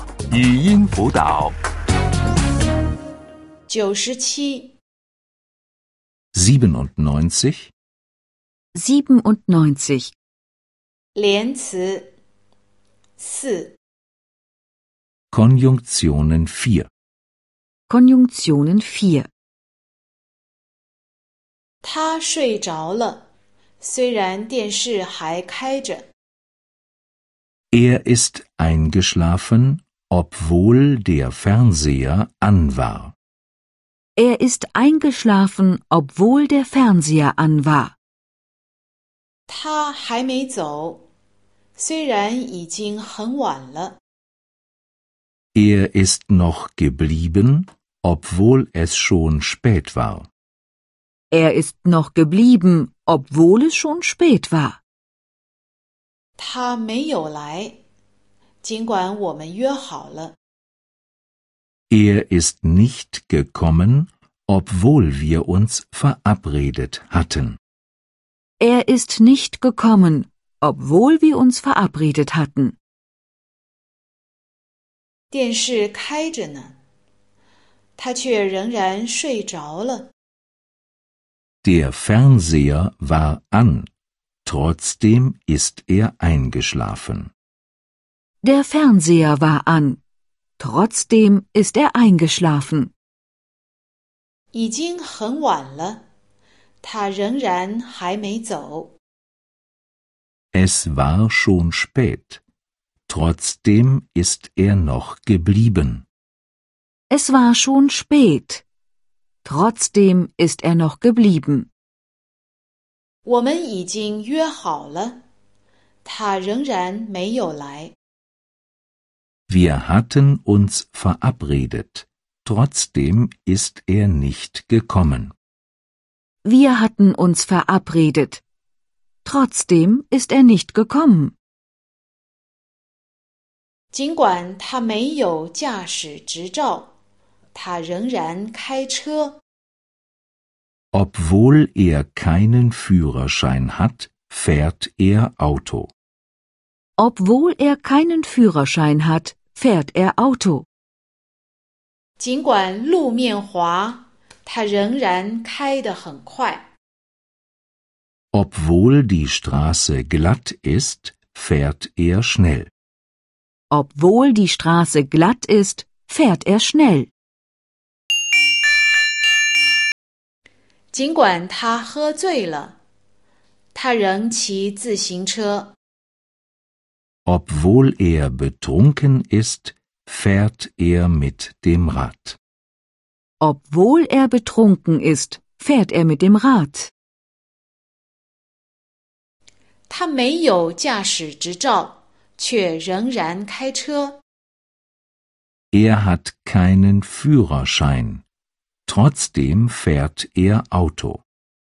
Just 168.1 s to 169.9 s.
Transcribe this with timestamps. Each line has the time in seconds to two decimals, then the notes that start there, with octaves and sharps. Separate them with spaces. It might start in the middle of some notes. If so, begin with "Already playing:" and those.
Already playing: F7
168.33 D7
168.64 A6
168.94 A6
169.24 F7
169.55 D7